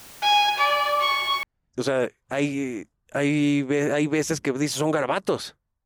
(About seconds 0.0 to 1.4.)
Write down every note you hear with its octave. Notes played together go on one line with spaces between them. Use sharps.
G#5
D5
C#6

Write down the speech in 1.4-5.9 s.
O sea, hay, hay, hay veces que dices son garabatos.